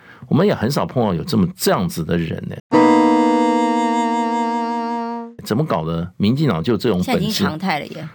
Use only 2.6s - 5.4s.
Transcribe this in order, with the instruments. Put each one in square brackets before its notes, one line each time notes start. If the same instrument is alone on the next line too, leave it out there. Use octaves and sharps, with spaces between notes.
[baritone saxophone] A#3 [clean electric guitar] B3 D#4 B4